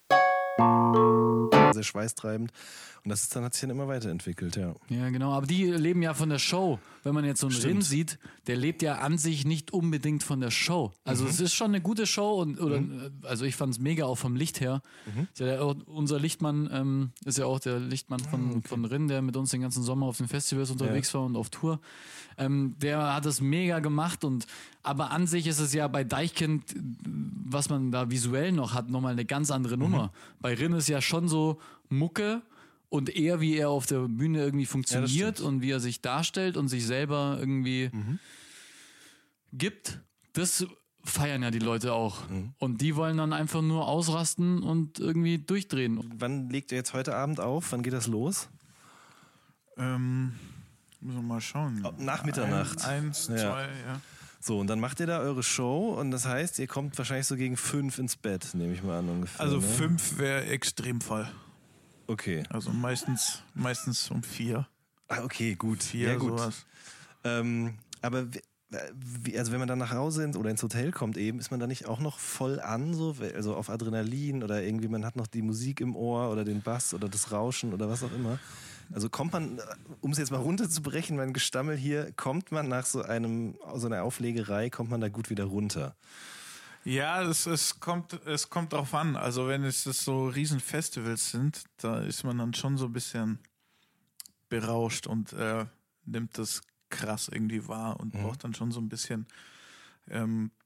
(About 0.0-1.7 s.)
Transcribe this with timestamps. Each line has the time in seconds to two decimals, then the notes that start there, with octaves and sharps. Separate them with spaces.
0.11 C#5 F#5
0.59 A#2 F5 A5 C#6
0.94 A4 C#6
1.52 B2 D3 G#3 A3 C4 C5 A5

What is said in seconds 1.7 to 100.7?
sehr schweißtreibend. Und das ist dann hat sich dann immer weiterentwickelt, ja. Ja, genau. Aber die leben ja von der Show. Wenn man jetzt so einen Stimmt. Rin sieht, der lebt ja an sich nicht unbedingt von der Show. Also Mhm. es ist schon eine gute Show und oder also ich fand es mega auch vom Licht her. Mhm. Ja der, unser Lichtmann ähm, ist ja auch der Lichtmann von, Ah, von Rin, der mit uns den ganzen Sommer auf den Festivals unterwegs war und auf Tour. Ähm, der hat es mega gemacht und aber an sich ist es ja bei Deichkind, was man da visuell noch hat, nochmal eine ganz andere Mhm. Nummer. Bei Rin ist ja schon so Mucke und eher wie er auf der Bühne irgendwie funktioniert stimmt. und wie er sich darstellt und sich selber irgendwie gibt, das feiern ja die Leute auch. Und die wollen dann einfach nur ausrasten und irgendwie durchdrehen. Wann legt ihr jetzt heute Abend auf? Wann geht das los? Ähm, müssen wir mal schauen. Nach Mitternacht. Ein, eins, Ja. zwei, ja. So, und dann macht ihr da eure Show und das heißt, ihr kommt wahrscheinlich so gegen fünf ins Bett, nehme ich mal an ungefähr. Also ne? fünf wäre Extremfall. Okay. Also meistens, meistens um vier. Ah, okay, gut. Vier, ja, gut. sowas. Ähm, aber wie, also wenn man dann nach Hause ins, oder ins Hotel kommt eben, ist man da nicht auch noch voll an, so, also auf Adrenalin oder irgendwie, man hat noch die Musik im Ohr oder den Bass oder das Rauschen oder was auch immer. Also kommt man, um es jetzt mal runterzubrechen, mein Gestammel hier, kommt man nach so einem, so einer Auflegerei, kommt man da gut wieder runter. Ja, es, es, kommt, es kommt drauf an. Also wenn es so Riesenfestivals sind, da ist man dann schon so ein bisschen berauscht und äh, nimmt das krass irgendwie wahr und braucht dann schon so ein bisschen. Ähm,